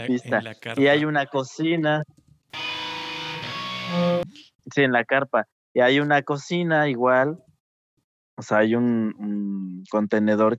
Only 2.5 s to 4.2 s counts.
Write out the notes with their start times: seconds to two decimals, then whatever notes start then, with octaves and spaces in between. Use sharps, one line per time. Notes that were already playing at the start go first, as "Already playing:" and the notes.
2.54 D#3 B4
3.43 B1 C#5
3.85 F3